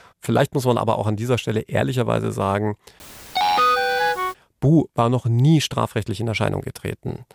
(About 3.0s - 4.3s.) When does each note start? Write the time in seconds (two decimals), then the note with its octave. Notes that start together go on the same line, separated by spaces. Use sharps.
3.37 F#5 G#5
3.58 B4 D#6
3.77 G5
4.00 G#5
4.17 F#4